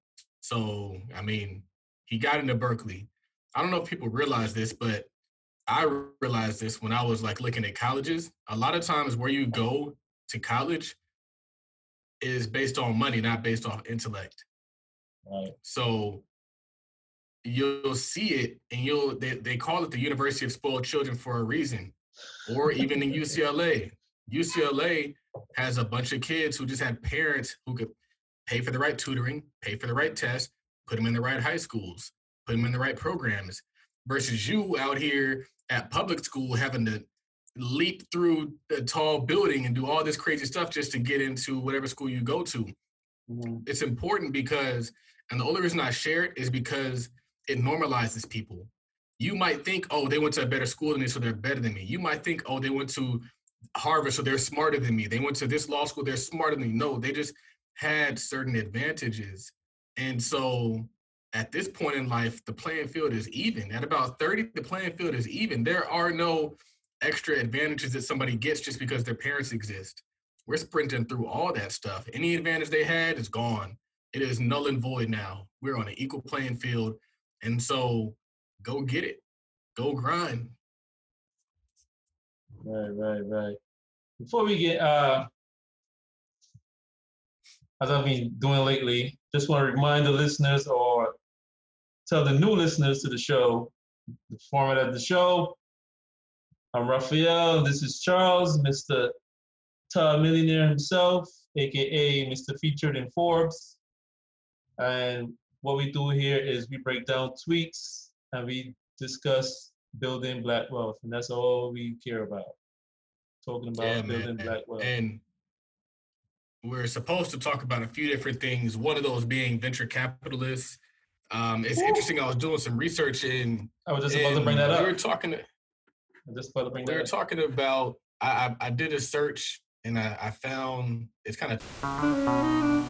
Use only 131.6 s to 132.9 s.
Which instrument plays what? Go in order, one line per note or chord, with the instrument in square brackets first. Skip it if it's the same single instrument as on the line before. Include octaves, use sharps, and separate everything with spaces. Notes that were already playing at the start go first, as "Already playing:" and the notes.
[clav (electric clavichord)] C#3
[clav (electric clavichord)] D3 [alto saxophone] D4
[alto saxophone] C#4
[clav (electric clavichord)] B2
[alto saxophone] D#4
D4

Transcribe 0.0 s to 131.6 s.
So, I mean, he got into Berkeley. I don't know if people realize this, but I realized this when I was like looking at colleges. A lot of times where you go to college is based on money, not based off intellect. Right. So you'll see it and you'll they, they call it the University of Spoiled Children for a reason. Or even in UCLA. UCLA has a bunch of kids who just had parents who could pay for the right tutoring, pay for the right tests, put them in the right high schools, put them in the right programs, versus you out here at public school having to leap through a tall building and do all this crazy stuff just to get into whatever school you go to Mhm. it's important because and the only reason I share it is because it normalizes people. You might think, oh, they went to a better school than me, so they're better than me. You might think, oh, they went to Harvard, so they're smarter than me. They went to this law school, they're smarter than me. No, they just had certain advantages. And so at this point in life, the playing field is even. At about 30, the playing field is even. There are no extra advantages that somebody gets just because their parents exist. We're sprinting through all that stuff. Any advantage they had is gone. It is null and void now. We're on an equal playing field. And so go get it. Go grind. Right, right, right. Before we get, uh, as I've been doing lately, just want to remind the listeners or tell the new listeners to the show the format of the show. I'm Raphael. This is Charles, Mr. Millionaire himself, aka Mr. Featured in Forbes. And what we do here is we break down tweets and we discuss building black wealth, and that's all we care about. Talking about Yeah, building man. black wealth. And we're supposed to talk about a few different things. One of those being venture capitalists. Um, it's interesting. I was doing some research in. I was just about to bring that up. We were talking. I just about to bring we were up. talking about I, I, I did a search and I, I found it's kind of